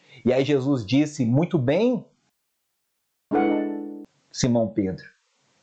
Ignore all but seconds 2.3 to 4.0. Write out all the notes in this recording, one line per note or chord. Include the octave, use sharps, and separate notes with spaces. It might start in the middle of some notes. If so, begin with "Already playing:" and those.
G#3 D4 E4 A4 B4 F#5
D4 D#5 A5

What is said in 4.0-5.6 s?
Simão Pedro.